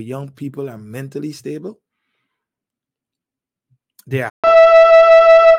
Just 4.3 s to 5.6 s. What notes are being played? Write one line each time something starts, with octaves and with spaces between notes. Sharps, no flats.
E5